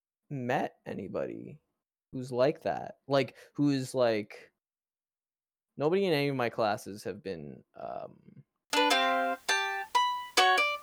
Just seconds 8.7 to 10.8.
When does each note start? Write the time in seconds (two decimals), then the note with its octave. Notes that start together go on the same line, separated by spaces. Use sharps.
8.73 D4 B4
8.90 C4 G4 C5 F5
9.49 G4 A5
9.95 B5
10.37 F#4 C#5 F#5 C#6
10.58 D5